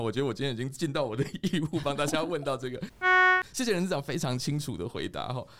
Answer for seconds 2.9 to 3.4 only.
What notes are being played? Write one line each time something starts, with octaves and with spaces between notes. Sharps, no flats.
F#4